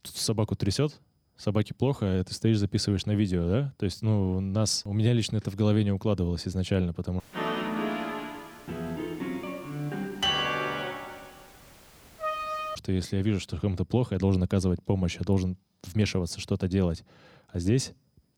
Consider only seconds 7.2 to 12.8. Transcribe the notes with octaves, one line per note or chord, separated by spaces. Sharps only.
E3 F#3 A3 B3 D4 D#4
A#3 D4 E4 F4 G#4
E2 F3 A3 B3 G#4 E5
D#4 F4 A4
F#3 C4 C#4 E4 F4
C#5 D5
D3
F#3 G3 C4 F#4 G4
D2 B2 F#3 G3 C#4 G4 D6 F#7
D#5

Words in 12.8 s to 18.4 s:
что если я вижу, что кому-то плохо, я должен оказывать помощь, я должен вмешиваться, что-то делать. А здесь